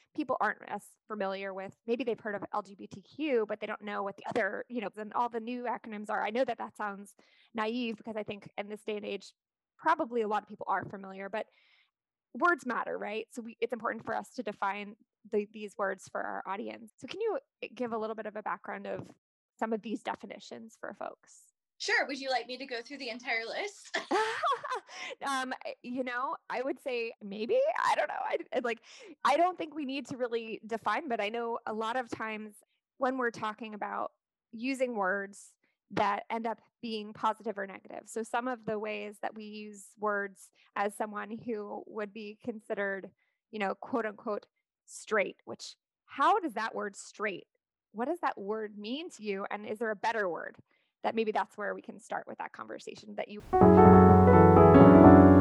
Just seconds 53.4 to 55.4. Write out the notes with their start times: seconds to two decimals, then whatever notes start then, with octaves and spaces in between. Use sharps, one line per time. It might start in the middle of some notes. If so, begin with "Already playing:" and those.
53.53 F#4
53.61 F#2 E4 G#4
53.77 F#4 A4
53.85 F#2
53.93 F#4 A4
54.09 F#2
54.27 B4
54.32 E3 F#4 A4
54.56 E3 E4 G#4
54.74 C#4
54.80 F#2 D4
54.94 E4
55.04 F#2 D4 F#4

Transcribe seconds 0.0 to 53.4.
people aren't as familiar with maybe they've heard of lgbtq but they don't know what the other you know and all the new acronyms are. I know that that sounds naive because i think in this day and age probably a lot of people are familiar but words matter right? So we, it's important for us to define the, these words for our audience. So can you give a little bit of a background of some of these definitions for folks Sure. Would you like me to go through the entire list? um, you know, I would say maybe. I don't know. I, like. I don't think we need to really define, but I know a lot of times when we're talking about using words that end up being positive or negative. So some of the ways that we use words as someone who would be considered, you know, quote unquote straight, which how does that word straight? What does that word mean to you? And is there a better word? That maybe that's where we can start with that conversation that you